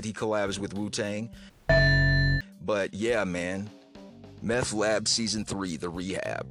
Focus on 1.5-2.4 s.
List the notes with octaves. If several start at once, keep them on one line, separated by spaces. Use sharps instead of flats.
F#1 C#3 E5 A6